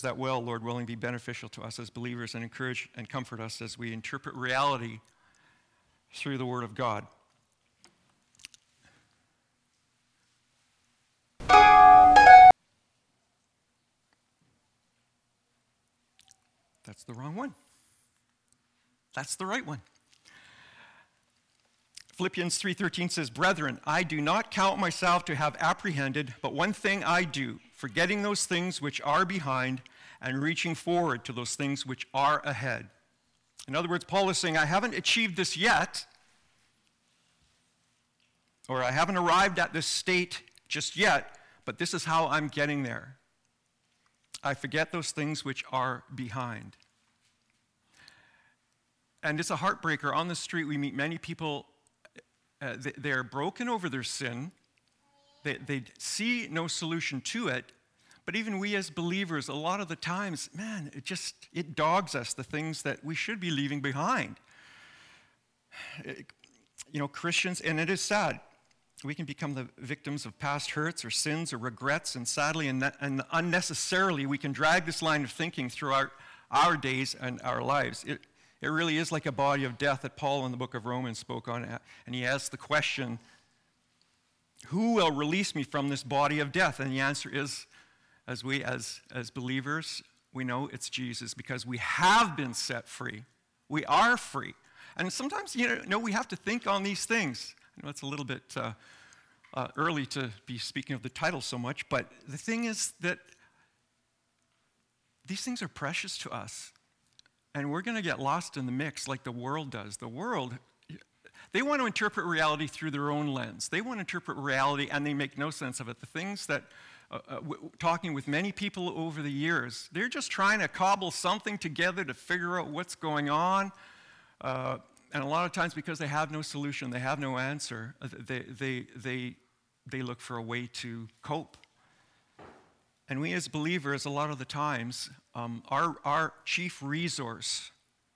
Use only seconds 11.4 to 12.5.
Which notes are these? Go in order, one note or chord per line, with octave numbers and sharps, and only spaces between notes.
D4 G#4 F#5
G#5
F#5